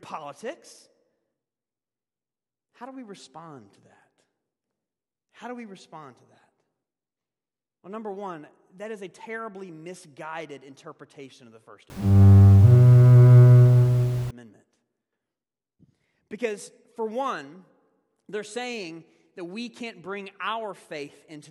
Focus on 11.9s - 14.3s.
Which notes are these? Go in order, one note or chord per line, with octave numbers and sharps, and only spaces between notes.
G2
B2